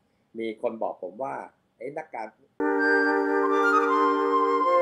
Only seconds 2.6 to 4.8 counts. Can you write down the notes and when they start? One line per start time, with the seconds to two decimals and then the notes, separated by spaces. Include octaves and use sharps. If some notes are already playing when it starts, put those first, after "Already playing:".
Already playing: D4 G4 A#4
2.77 G6
3.43 C6
3.50 D6
3.63 F6
3.71 D#6
3.80 D6
3.87 C6
4.61 F4 C5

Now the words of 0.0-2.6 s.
มีคนบอกผมว่าไอ้นักการ